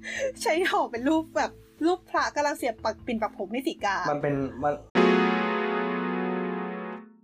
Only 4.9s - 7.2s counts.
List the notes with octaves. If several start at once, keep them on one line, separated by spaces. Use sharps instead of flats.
F#3 A3 B3 F4 F#4 G#4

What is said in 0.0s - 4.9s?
ใช้ห่อเป็นรูปแบบรูปพระกำลังเสียบปักปิ่นปักผมให้สีกา มันเป็นมัน